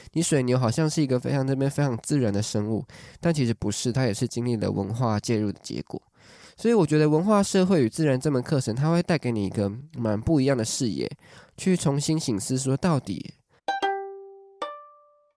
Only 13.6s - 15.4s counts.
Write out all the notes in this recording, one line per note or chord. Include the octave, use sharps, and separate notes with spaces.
G5
G4
D5